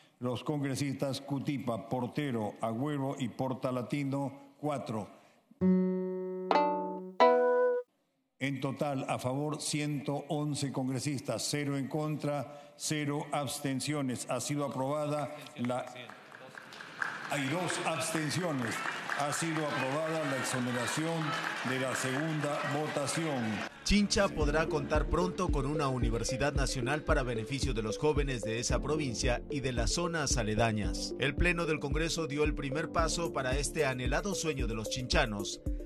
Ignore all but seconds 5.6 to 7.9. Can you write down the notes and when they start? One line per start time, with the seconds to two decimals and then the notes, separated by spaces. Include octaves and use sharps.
5.61 F#3
6.51 D#3 D4
7.20 B3 E4 B4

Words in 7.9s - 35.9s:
En total, a favor 111 congresistas, cero en contra, cero abstenciones. Ha sido aprobada la... Hay dos abstenciones. Ha sido aprobada la exoneración de la segunda votación. Chincha podrá contar pronto con una universidad nacional para beneficio de los jóvenes de esa provincia y de las zonas aledañas. El Pleno del Congreso dio el primer paso para este anhelado sueño de los chinchanos